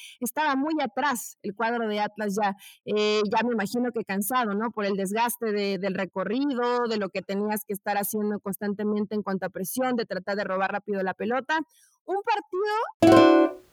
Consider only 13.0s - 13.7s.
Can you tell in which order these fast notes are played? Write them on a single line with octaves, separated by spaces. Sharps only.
E4 F#4 C5 D4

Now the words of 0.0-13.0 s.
estaba muy atrás el cuadro de Atlas ya, eh, ya me imagino que cansado, ¿no? Por el desgaste del recorrido, de lo que tenías que estar haciendo constantemente en cuanto a presión, de tratar de robar rápido la pelota. Un partido,